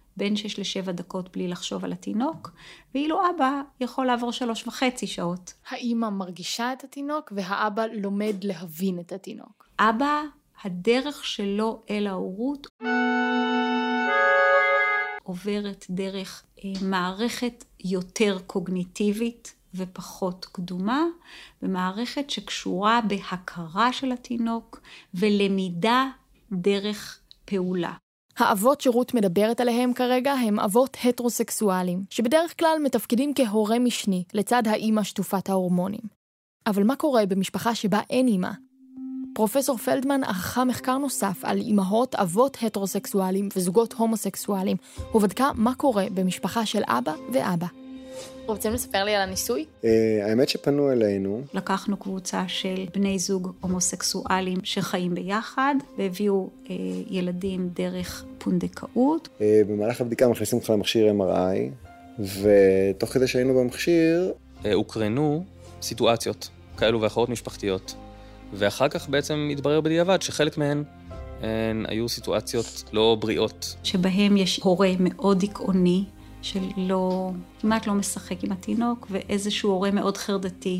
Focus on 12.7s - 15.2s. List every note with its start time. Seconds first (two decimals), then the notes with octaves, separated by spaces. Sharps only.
12.81 B3 A4 F#5
14.06 G#4 C#5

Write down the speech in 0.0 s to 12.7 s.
בין 6 ל-7 דקות בלי לחשוב על התינוק, ואילו אבא יכול לעבור שלוש וחצי שעות. האימא מרגישה את התינוק והאבא לומד להבין את התינוק. אבא, הדרך שלו אל ההורות